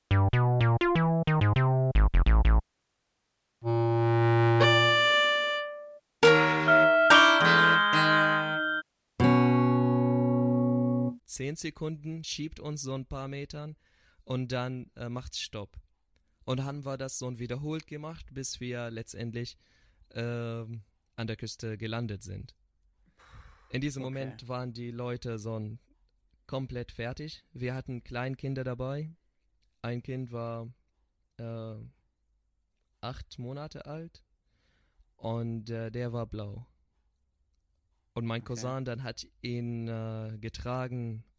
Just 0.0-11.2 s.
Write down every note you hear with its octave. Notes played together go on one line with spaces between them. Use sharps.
G2
B2
A#2
F4
E3
D#3
G#2
C3
G#1
F1
A1
A1
A#2
D5
D#2 A#4 C#5 A#5
E5 F6
D4 E4 A#5 C#6 D6 G6 G7
E2 G#3 A3
D#3
B2 C#4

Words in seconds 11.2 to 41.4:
10 Sekunden, schiebt uns so ein paar Metern und dann äh, macht Stopp. Und haben wir das so wiederholt gemacht, bis wir letztendlich ähm, an der Küste gelandet sind. In diesem Okay. Moment waren die Leute so ein komplett fertig. Wir hatten Kleinkinder dabei. Ein Kind war äh, acht Monate alt und äh, der war blau. Und mein Okay. Cousin dann hat ihn äh, getragen